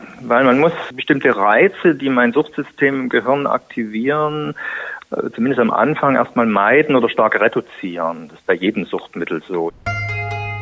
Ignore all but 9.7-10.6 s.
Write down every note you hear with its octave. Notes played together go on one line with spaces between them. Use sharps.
G#2 F5
G#4
G#4